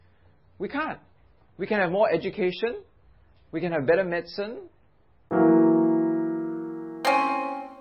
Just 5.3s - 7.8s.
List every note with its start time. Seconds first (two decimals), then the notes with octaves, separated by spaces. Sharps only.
5.31 E3 F#3 A#3
7.05 C4 C#4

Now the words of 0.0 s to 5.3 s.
We can't. We can have more education. We can have better medicine.